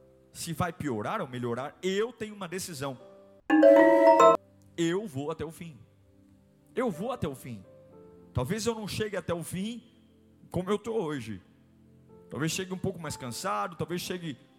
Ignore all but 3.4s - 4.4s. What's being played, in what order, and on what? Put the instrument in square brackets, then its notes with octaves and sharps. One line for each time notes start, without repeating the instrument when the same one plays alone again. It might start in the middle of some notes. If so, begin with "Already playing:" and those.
[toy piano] D4 D#4
[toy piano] C#5 [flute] E5
[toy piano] E4 F4
A#5
A#4 C6 E6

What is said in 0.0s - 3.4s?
se vai piorar ou melhorar, eu tenho uma decisão.